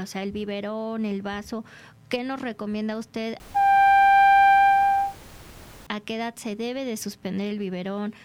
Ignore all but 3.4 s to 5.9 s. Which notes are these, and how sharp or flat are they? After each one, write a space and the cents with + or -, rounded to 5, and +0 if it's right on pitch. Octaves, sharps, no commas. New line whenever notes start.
G5 +15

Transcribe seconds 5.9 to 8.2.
¿A qué edad se debe de suspender el biberón?